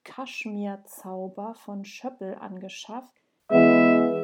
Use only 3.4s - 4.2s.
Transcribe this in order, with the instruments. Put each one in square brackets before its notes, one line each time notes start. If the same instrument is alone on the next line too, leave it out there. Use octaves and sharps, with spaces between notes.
[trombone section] E3 G#3 B3 [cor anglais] E5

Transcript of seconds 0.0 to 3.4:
Kaschmir-Zauber von Schöppel angeschafft.